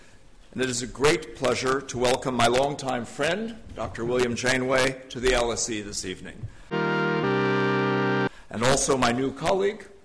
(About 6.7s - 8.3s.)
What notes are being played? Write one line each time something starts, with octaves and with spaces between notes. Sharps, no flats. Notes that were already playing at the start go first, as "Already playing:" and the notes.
Already playing: D#3 G3 A#3 F4 A#4
C3 G3 D4 G4 A#4